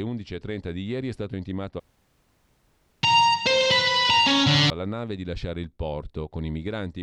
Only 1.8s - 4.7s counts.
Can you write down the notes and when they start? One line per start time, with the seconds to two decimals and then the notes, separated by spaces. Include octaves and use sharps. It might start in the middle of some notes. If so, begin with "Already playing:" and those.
3.04 A#5
3.46 C5
3.71 B4
4.10 A#5
4.27 C#4
4.47 D3